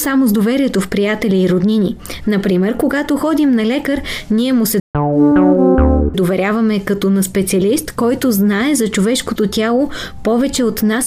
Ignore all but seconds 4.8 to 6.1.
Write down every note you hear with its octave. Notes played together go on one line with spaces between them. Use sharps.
D3
D4
F#3
C4
D2